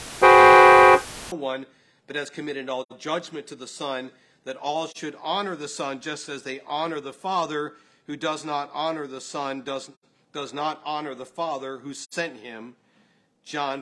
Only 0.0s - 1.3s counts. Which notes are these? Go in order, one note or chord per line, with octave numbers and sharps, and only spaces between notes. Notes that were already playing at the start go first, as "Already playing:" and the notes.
F#4 G#4 B4 C5 G5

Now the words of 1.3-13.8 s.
one, but has committed all judgment to the Son, that all should honor the Son just as they honor the Father. Who does not honor the Son does does not honor the Father who sent him. John